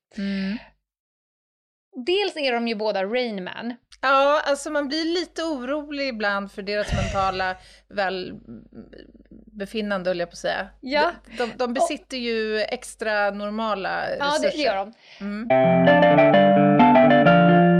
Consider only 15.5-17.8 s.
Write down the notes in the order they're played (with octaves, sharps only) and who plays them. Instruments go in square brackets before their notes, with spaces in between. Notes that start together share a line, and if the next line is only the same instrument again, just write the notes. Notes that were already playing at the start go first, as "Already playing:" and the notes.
Already playing: [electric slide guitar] C3 E5 G5
F2
D4 D5 F5
D5 F5
D3
E5 G5
G3 D5 F5
D3
B3 F5 A5
E5 G5
D3
D5 F5
F3 D5 F5
F4